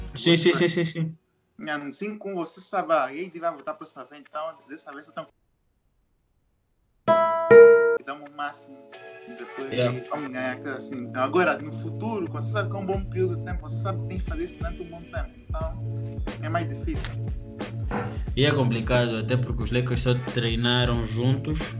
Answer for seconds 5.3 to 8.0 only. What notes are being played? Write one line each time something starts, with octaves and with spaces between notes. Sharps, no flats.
E4
A#4